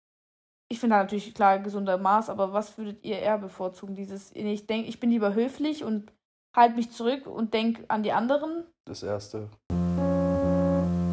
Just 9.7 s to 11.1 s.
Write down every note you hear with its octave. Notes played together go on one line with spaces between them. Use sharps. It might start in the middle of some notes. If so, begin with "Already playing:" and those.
Already playing: F2
C#4
F2